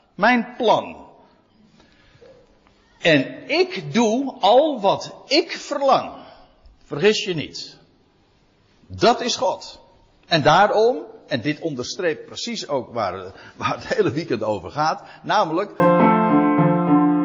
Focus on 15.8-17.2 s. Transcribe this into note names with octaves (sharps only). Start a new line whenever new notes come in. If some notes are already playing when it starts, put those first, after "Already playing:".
Already playing: D3 F3 C5
A3
D3
F3
D3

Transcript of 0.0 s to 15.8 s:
Mijn plan. En ik doe al wat ik verlang. Vergis je niet. Dat is God. En daarom, en dit onderstreept precies ook waar, waar het hele weekend over gaat, namelijk,